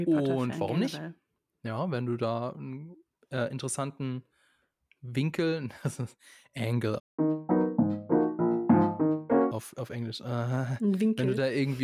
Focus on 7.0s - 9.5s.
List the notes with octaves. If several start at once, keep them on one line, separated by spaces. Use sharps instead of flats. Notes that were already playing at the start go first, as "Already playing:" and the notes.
D#3
F#3 B3 D#4 A#4
G#2
F3 A#3 D#4 F#4
A#1
G#2 F3
D#3
A#3 C#4 F#4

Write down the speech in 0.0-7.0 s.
Potter. Und warum generell. nicht? Ja, wenn du da einen äh, interessanten Winkel, das ist Angle